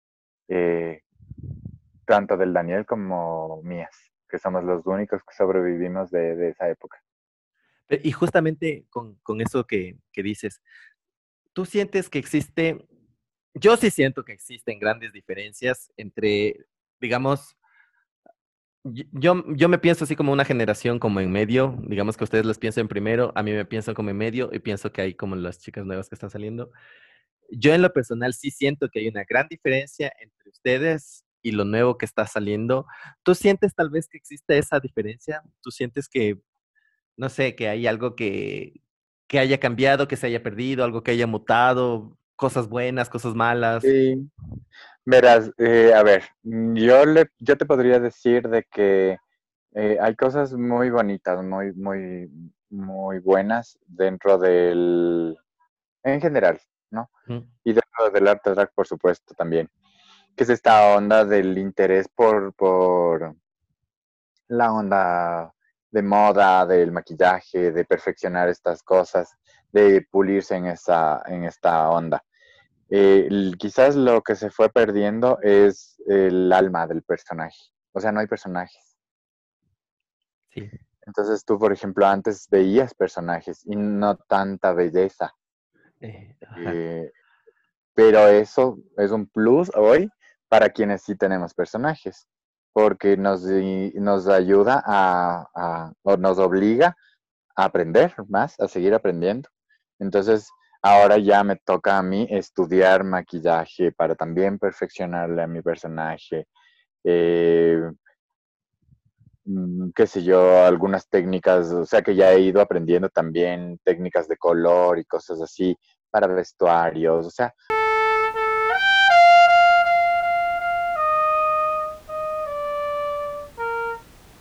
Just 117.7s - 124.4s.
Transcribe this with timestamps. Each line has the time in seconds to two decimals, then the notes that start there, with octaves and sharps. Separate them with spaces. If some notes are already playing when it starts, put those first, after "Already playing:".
Already playing: A4
118.35 A4
118.72 G5
119.10 F5
119.48 F5
119.85 F5
120.22 F5
120.60 F5
120.96 D#5
122.09 D#5
122.47 D5
123.59 A#4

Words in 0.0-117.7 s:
Eh, tanto del Daniel como mías que somos los únicos que sobrevivimos de, esa época. Y justamente con, eso que, dices, ¿tú sientes que existe, yo sí siento que existen grandes diferencias entre, digamos, yo, yo me pienso así como una generación como en medio, digamos que ustedes les piensan primero, a mí me pienso como en medio y pienso que hay como las chicas nuevas que están saliendo. Yo en lo personal sí siento que hay una gran diferencia entre ustedes y lo nuevo que está saliendo, ¿tú sientes tal vez que existe esa diferencia? ¿Tú sientes que, no sé, que hay algo que, que haya cambiado, que se haya perdido, algo que haya mutado, cosas buenas, cosas malas? Sí. Verás, eh, a ver, yo, le, yo te podría decir de que eh, hay cosas muy bonitas, muy, muy, muy buenas dentro del, en general, ¿no? Y dentro del arte drag, por supuesto, también que es esta onda del interés por, por la onda de moda, del maquillaje, de perfeccionar estas cosas, de pulirse en, esa, en esta onda. Eh, quizás lo que se fue perdiendo es el alma del personaje. O sea, no hay personajes. Sí. Entonces tú, por ejemplo, antes veías personajes y no tanta belleza. Eh, eh, pero eso es un plus hoy para quienes sí tenemos personajes, porque nos, nos ayuda a, o nos obliga a aprender más, a seguir aprendiendo. Entonces, ahora ya me toca a mí estudiar maquillaje para también perfeccionarle a mi personaje. Eh, qué sé yo, algunas técnicas, o sea que ya he ido aprendiendo también técnicas de color y cosas así para vestuarios, o sea,